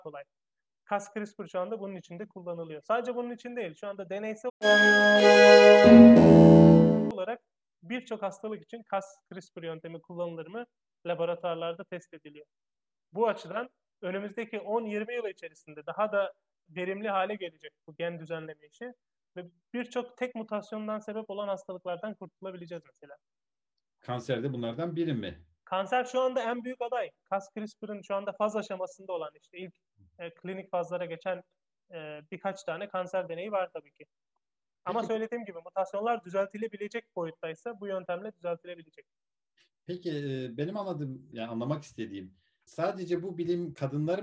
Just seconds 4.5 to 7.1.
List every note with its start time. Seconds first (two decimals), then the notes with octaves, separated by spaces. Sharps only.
4.64 G#3 G#6
5.17 G#4 B4
5.84 A#3 B3 G#4
6.16 E2 A3 D4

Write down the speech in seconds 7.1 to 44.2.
olarak birçok hastalık için Cas CRISPR yöntemi kullanılır mı laboratuvarlarda test ediliyor. Bu açıdan önümüzdeki 10-20 yıl içerisinde daha da verimli hale gelecek bu gen düzenleme işi ve birçok tek mutasyondan sebep olan hastalıklardan kurtulabileceğiz mesela. Kanser de bunlardan biri mi? Kanser şu anda en büyük aday. Cas CRISPR'ın şu anda faz aşamasında olan işte ilk e, klinik fazlara geçen e, birkaç tane kanser deneyi var tabii ki. Ama Peki. söylediğim gibi mutasyonlar düzeltilebilecek boyuttaysa bu yöntemle düzeltilebilecek. Peki e, benim anladığım, yani anlamak istediğim Sadece bu bilim kadınları